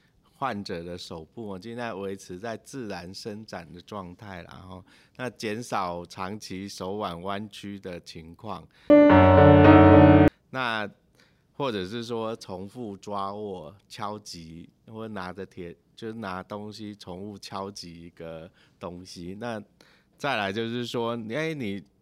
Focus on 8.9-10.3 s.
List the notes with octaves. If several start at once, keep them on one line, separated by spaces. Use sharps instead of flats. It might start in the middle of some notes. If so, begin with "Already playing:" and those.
Already playing: D4
F#2
D3
F#2 D#4
D3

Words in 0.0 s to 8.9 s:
患者的手部尽量维持在自然伸展的状态，然后那减少长期手腕弯曲的情况，